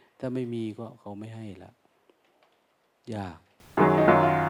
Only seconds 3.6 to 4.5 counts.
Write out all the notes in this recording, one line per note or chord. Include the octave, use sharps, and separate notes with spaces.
F#2 D#3 F#3 G#4
D#4
F#2 D#3 F#3 F4
F4